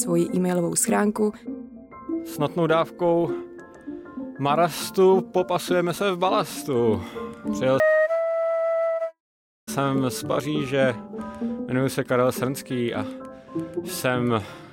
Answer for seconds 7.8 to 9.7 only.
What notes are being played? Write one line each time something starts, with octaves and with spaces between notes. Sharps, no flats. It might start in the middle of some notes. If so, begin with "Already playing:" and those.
Already playing: D#5
E5
E5